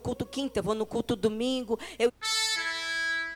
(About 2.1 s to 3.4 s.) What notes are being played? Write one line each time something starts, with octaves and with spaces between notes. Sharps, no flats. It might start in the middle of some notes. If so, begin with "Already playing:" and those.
A4
E4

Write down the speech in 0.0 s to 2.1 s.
culto quinta, eu vou no culto domingo, eu